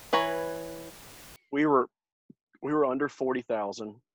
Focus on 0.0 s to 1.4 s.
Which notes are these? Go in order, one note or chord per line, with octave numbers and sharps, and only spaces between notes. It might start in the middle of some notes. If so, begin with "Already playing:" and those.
E3 B4 C#5 A#5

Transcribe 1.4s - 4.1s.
we were we were under forty thousand.